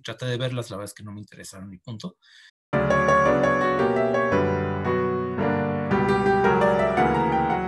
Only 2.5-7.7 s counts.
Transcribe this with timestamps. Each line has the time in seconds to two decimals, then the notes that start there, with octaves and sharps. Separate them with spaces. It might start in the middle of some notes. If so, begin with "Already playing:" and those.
2.73 D2 C#3 F#3 D5
2.90 C#5
3.08 C#5
3.25 C#3 F#3 B3 D4 D5
3.43 C#5
3.61 F#4
3.79 B2 A#3 C#4 G4
3.96 E5
4.14 C#5
4.32 F#2 D3 G3 B4
4.85 B2 F#3 B3 F#4
5.38 G2 D3 A#3 D4
5.90 C#2 B2 G3 G4
6.08 G4
6.26 G4
6.44 C#2 C#3 F#3 C#4 A#4
6.61 D5
6.79 E5
6.97 D2 C#3 E3 A#3 F#5
7.14 A#5
7.32 G5
7.50 F#3 F#5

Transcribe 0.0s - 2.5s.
trata de verlas, la verdad es que no me interesaron ni punto,